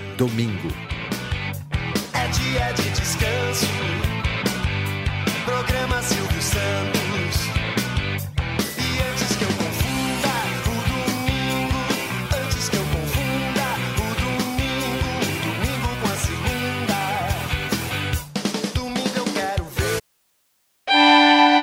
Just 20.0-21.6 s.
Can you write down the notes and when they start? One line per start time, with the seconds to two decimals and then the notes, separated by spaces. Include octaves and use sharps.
20.88 D4 F#5 G5 A5 B5